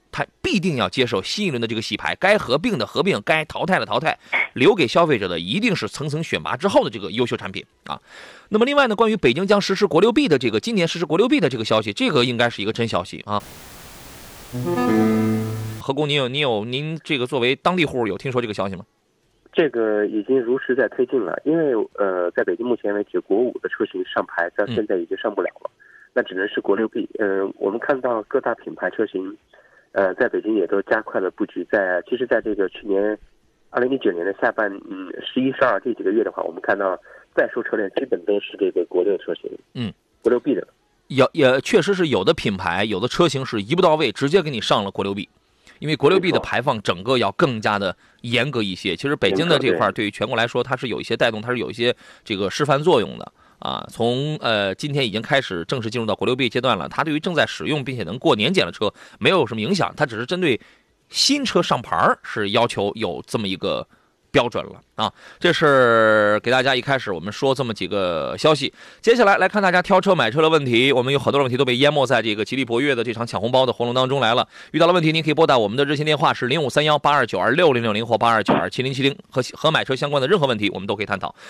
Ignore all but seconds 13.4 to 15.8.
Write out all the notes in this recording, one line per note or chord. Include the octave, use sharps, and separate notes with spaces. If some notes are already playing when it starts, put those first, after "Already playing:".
B2
F3
B3
A2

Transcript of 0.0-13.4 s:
它必定要接受新一轮的这个洗牌，该合并的合并，该淘汰的淘汰，留给消费者的一定是层层选拔之后的这个优秀产品啊。那么另外呢，关于北京将实施国六 B 的这个今年实施国六 B 的这个消息，这个应该是一个真消息啊。